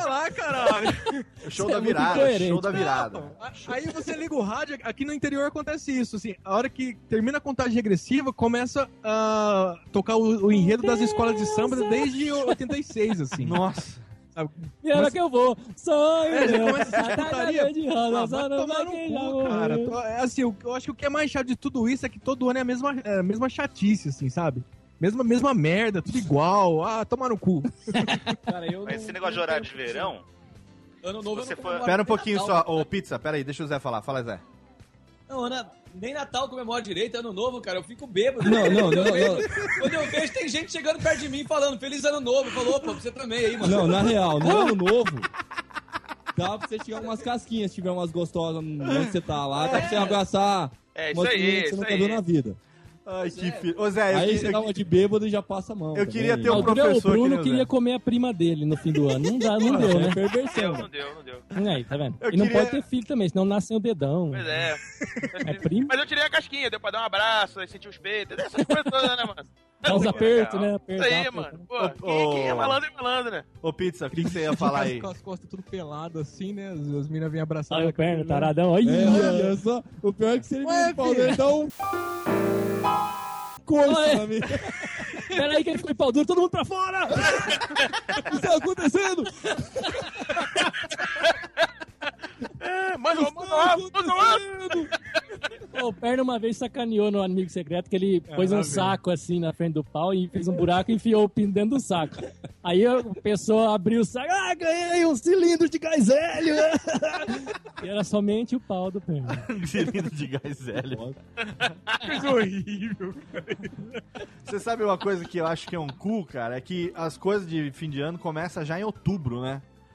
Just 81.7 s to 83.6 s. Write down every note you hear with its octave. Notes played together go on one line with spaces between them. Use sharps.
G5 D6
F4
A1 E3 G3 A3
G5 G#5 B5 C6 D#6 E6